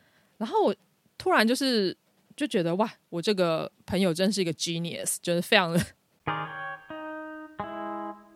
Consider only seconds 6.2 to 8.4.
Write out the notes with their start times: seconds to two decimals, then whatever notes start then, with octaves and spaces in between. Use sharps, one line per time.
6.27 D#3 G#4 A#4 C5 D5
6.45 C#5 G5
6.90 D#4
7.60 G#3 E4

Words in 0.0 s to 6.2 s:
然后我突然就是 就觉得哇，我这个朋友真是一个 genius，就是非常的